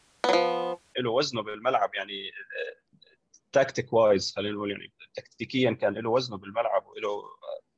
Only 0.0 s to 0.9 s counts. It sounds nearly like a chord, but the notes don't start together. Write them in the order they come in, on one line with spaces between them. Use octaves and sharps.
B3 F#3 F3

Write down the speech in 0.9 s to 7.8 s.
له وزنه بالملعب يعني tactic wise خلينا نقول يعني تكتيكيا كان له وزنه بالملعب وله